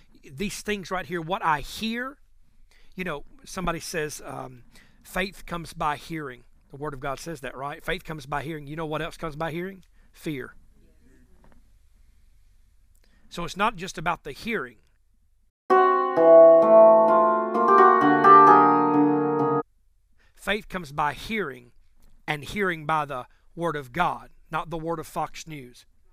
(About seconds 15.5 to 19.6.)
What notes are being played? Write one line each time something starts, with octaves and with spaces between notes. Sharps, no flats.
C4 F#4
E3
A3
F4
A#3 F4
G4
F#4
D3 F#4
G4 A4
F#3 G#4 A#4
D3
C#3